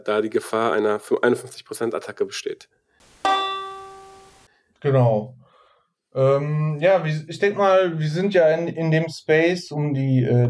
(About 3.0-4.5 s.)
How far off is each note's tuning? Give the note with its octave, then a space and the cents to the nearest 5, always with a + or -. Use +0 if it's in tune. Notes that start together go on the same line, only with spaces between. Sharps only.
G4 -20